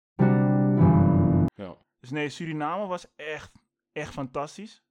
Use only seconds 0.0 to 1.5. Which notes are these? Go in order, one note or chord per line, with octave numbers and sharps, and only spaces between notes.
C3 G3 D4 F#4
G1 F#2 E3 B3 E4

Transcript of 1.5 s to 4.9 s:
ja. Dus nee, Suriname was echt, echt fantastisch.